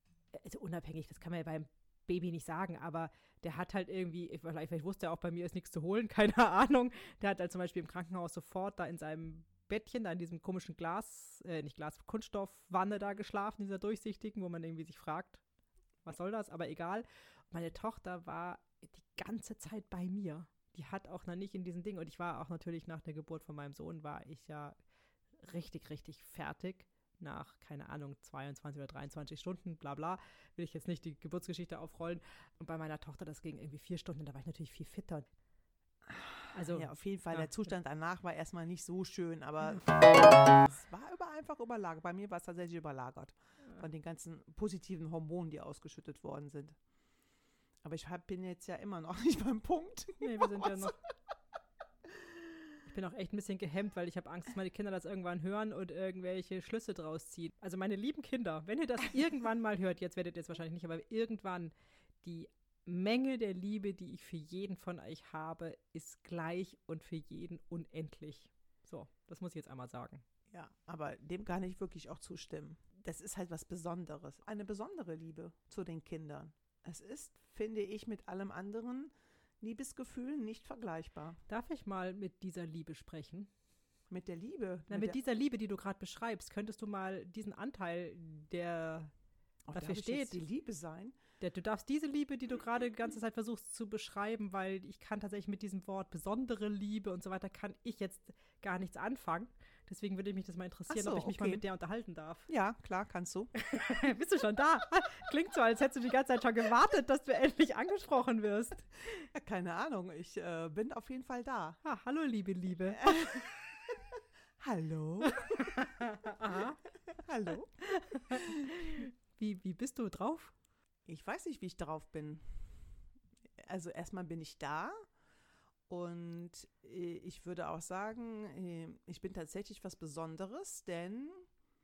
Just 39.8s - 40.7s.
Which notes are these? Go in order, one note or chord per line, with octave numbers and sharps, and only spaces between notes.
D#2
E3 B4 D#5
F#2 C#5
D#5
C#3 C#5 E5
C#3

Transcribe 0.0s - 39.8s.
Also unabhängig, das kann man ja beim Baby nicht sagen, aber der hat halt irgendwie, vielleicht, wusste er auch, bei mir ist nichts zu holen, keine Ahnung. Der hat halt zum Beispiel im Krankenhaus sofort da in seinem Bettchen, da in diesem komischen Glas, äh, nicht Glas, Kunststoffwanne da geschlafen, dieser durchsichtigen, wo man irgendwie sich fragt, was soll das? Aber egal. Meine Tochter war die ganze Zeit bei mir. Die hat auch noch nicht in diesen Dingen. Und ich war auch natürlich nach der Geburt von meinem Sohn, war ich ja richtig, richtig fertig. Nach, keine Ahnung, 22 oder 23 Stunden, bla bla, will ich jetzt nicht die Geburtsgeschichte aufrollen. Und bei meiner Tochter, das ging irgendwie vier Stunden, da war ich natürlich viel fitter. Also, ja, auf jeden Fall. Ja. Der Zustand danach war erstmal nicht so schön, aber ja.